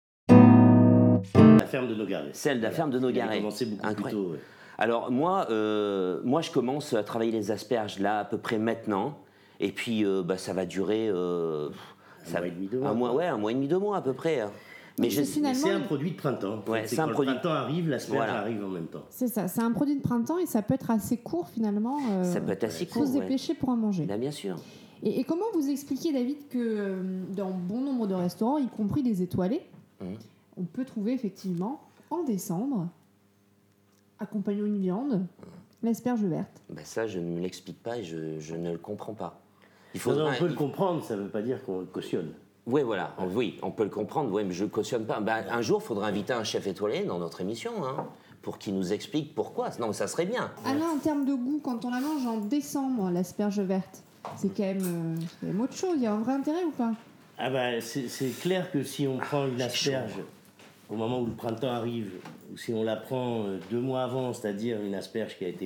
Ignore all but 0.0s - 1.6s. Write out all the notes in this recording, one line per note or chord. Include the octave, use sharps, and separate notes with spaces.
A2 F#3 B3 D#4
C3 D#3 A3 D#4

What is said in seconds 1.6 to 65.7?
la ferme de Nogaret. Celle de la ferme de Nogaret. commencé beaucoup plus Incroyable. tôt. ouais. Alors moi, euh, moi, je commence à travailler les asperges là à peu près maintenant. Et puis, euh, bah, ça va durer euh, ça- mois et demi, deux mois, un mois, ouais, un mois et demi, deux mois à peu près. hein. Mais je- c'est finalement- C'est un produit de printemps. Ouais, c'est un quand produit- Le printemps arrive, l'asperge Voilà. arrive en même temps. C'est ça, c'est un produit de printemps et ça peut être assez court finalement. euh, ça peut être assez faut court. se ouais. dépêcher pour en manger. Là, bien sûr. Et, et comment vous expliquez, David, que euh, dans bon nombre de restaurants, y compris des étoilés, Mhm. on peut trouver effectivement en décembre, accompagnant une viande, l'asperge verte? Bah, ça, je ne me l'explique pas et je, je ne le comprends pas. Il Non, non, faudra- on peut le comprendre, ça ne veut pas dire qu'on le cautionne. Oui, voilà. Oui, on peut le comprendre. Oui, mais je ne cautionne pas. Ben, un jour, il faudra inviter un chef étoilé dans notre émission, hein, pour qu'il nous explique pourquoi. Non, mais ça serait bien. Alain, en termes de goût, quand on la mange en décembre, l'asperge verte, c'est quand, même, euh, c'est quand même autre chose. Il y a un vrai intérêt ou pas? Ah bah, c'est clair que si on prend une c'est asperge au moment où le printemps arrive, ou si on la prend euh, deux mois avant, c'est-à-dire une asperge qui a été